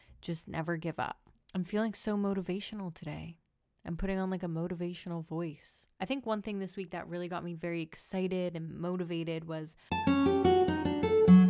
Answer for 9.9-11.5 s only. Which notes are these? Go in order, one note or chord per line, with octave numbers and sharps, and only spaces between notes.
A5
C#4
G4
F#4
D#4
D4
A4
F#3